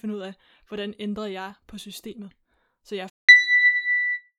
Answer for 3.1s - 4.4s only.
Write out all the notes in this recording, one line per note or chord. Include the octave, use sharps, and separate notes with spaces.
B6